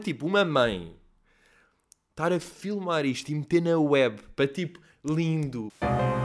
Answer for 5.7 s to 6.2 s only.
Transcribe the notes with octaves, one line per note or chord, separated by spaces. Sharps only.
C2 B2 G#3 D5
C5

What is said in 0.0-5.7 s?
tipo, uma mãe estar a filmar isto e meter na web para tipo, lindo,